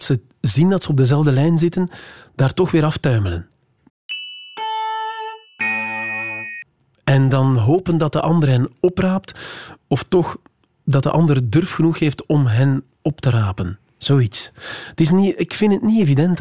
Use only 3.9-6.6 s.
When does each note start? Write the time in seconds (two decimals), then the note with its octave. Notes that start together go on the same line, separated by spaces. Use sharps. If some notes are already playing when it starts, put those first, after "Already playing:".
4.09 E7 F#7
4.58 A4
5.61 A2 A#6 C#7 D#7